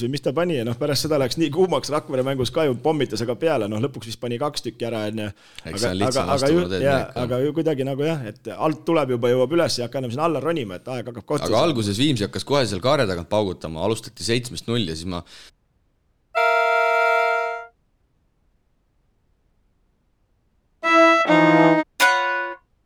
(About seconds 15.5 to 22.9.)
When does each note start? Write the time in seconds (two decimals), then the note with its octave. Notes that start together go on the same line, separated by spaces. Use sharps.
16.36 A#4 E5 F5
20.85 E4 E5
21.28 E3 F3 D#4
22.00 F4 B4 C#5 F#5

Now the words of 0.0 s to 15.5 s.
või mis ta pani ja noh, pärast seda läks nii kuumaks, Rakvere mängus ka ju pommitas aga peale, noh lõpuks vist pani kaks tükki ära, onju. aga, aga, aga ju, jaa, aga ju kuidagi nagu jah, et alt tuleb juba, jõuab üles, ei hakka enam sinna alla ronima, et aeg hakkab kohta. aga alguses Viimsi hakkas kohe seal kaare tagant paugutama, alustati seitsmest null ja siis ma